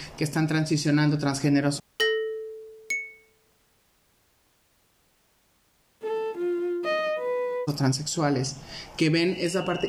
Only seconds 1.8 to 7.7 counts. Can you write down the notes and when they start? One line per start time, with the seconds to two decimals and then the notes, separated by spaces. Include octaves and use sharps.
2.00 A4 A#6
2.90 C#7
6.04 A4
6.38 F4
6.84 D#5
7.19 B4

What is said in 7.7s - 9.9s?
o transexuales, que ven esa parte